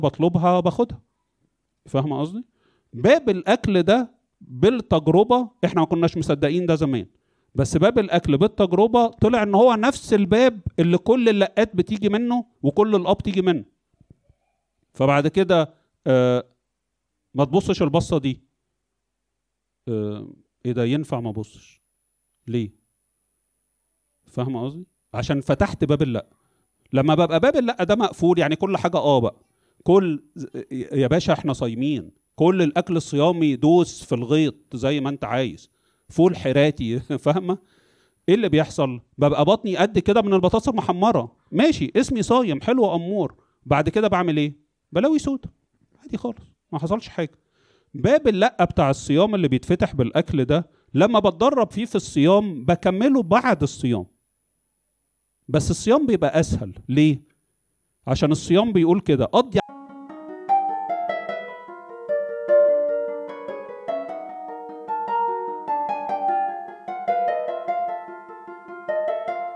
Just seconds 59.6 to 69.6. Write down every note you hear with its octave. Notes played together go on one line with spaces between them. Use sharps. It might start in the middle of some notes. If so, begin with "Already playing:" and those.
Already playing: G#5
C#4
C#4
D#4
F#4
D#4 G5
A4
E4 F5
G#4 E5
B4 E5
B4
F4
A#4
A#4 D5
A#4
F4 D5
D4
A#4
D4
B4 C#5
G#4 C#5
B4
C#4 E5
D#4 F#5
D#4
A#4
D#4
A#4 A5
A#4 A#5
F#4
D#4
D4 A5
D4 G#5
D4 G5
F4
G#4
G#4
F4 F#5
B4 F5
A4 D#5
F4 E5
F4 F5
A4 E5
F4
A4
F4
F4
A4 D#5
A4 E5
F4 F5